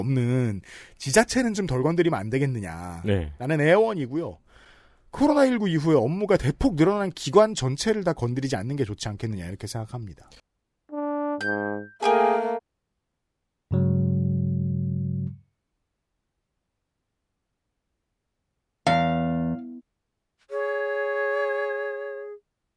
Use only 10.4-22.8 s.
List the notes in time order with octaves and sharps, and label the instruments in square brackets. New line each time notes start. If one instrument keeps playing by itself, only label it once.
[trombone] D4
[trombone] G#2 [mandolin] G6
[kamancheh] A3 A#3 [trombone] G#4 [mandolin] A#4 G5 G#5
[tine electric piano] G2 C#3 F#3 G#3
[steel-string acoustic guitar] E2 [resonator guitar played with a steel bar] F5
[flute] G#4 [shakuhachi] C#5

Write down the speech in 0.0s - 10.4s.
없는 지자체는 좀 덜 건드리면 안 되겠느냐. 네. 라는 애원이고요. 코로나19 이후에 업무가 대폭 늘어난 기관 전체를 다 건드리지 않는 게 좋지 않겠느냐 이렇게 생각합니다.